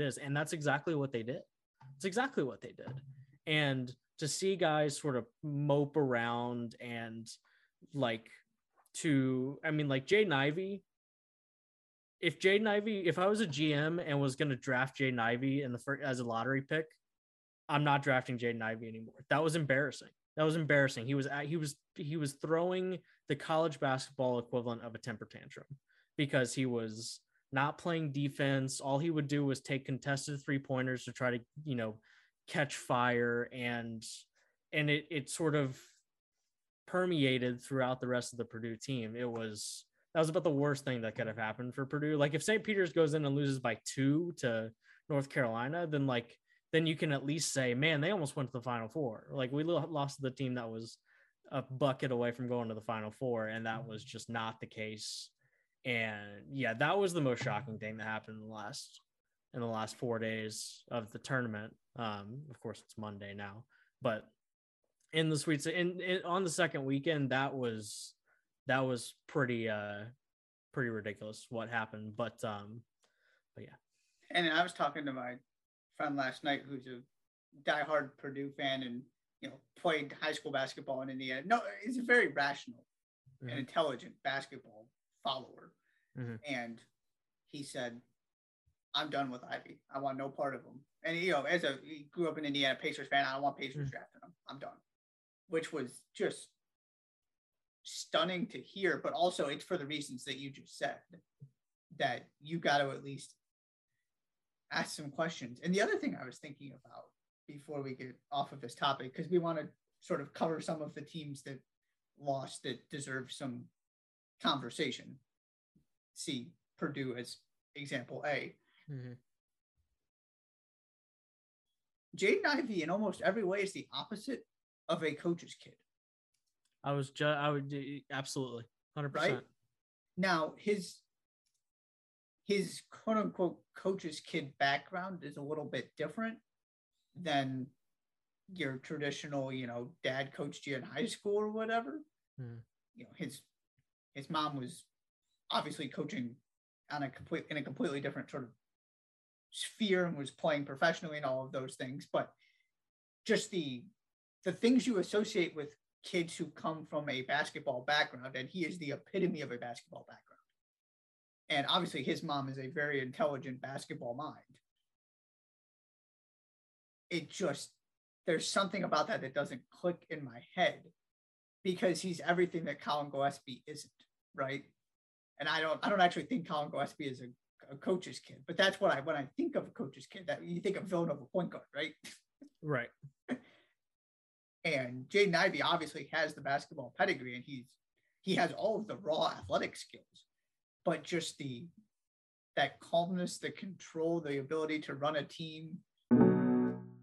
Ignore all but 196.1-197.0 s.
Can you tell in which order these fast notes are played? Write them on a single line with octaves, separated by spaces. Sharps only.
B2 D3 F#3